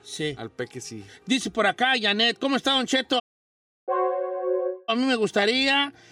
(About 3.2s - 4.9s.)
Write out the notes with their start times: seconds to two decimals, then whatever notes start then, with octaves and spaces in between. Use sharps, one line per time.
3.88 F#4 C5 C#5